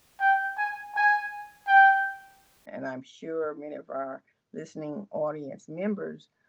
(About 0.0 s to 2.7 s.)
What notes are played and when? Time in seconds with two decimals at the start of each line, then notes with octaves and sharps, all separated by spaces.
0.20 G5
0.57 G#5
0.95 G#5
1.68 G5